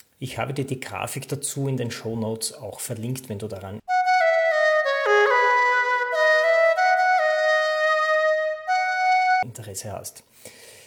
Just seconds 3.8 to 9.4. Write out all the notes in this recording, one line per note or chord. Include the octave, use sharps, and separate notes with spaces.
F#5
F#5
E5
D#5
C#5
G#4
C#5
B4
E5
D#5
E5
F#5
F#5
D#5
F#5